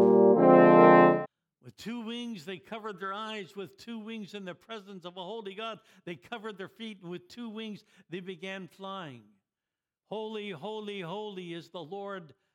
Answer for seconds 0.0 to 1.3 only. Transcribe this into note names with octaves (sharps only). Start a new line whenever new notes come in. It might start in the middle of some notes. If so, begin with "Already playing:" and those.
Already playing: A#2 G3 A#3
D3 F3 G#3 C4
A#4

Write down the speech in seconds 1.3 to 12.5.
With two wings, they covered their eyes. With two wings in the presence of a holy God, they covered their feet. With two wings, they began flying. Holy, holy, holy is the Lord